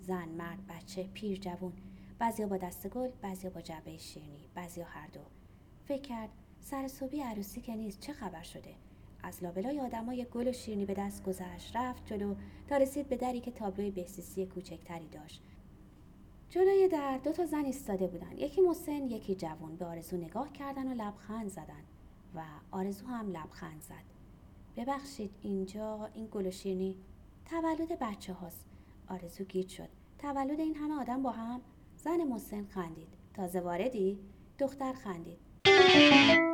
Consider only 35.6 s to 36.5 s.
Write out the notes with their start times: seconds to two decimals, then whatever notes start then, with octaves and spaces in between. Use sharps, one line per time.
35.66 D4 G4
35.77 C#4 F#4
35.89 G3
35.94 D4
36.00 D3
36.11 C#3 C#4
36.22 A2
36.28 E4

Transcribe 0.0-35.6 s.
زن مرد بچه پیر جوون بعضیا با دست گل بعضیا با جبه شیرنی بعضیا هر دو. فکر کرد سر صبحی عروسی که نیست چه خبر شده. از لابلای آدمای گل و شیرنی به دست گذشت رفت جلو تا رسید به دری که تابلوی بهسیسی کوچکتری داشت. جلوی در دو تا زن ایستاده بودن. یکی مسن یکی جوان. به آرزو نگاه کردن و لبخند زدن. و آرزو هم لبخند زد. ببخشید اینجا این گل و شیرنی تولد بچه هاست. آرزو گیت شد. تولد این همه آدم با هم؟ زن مسن خندید. تازه واردی؟ دختر خندید.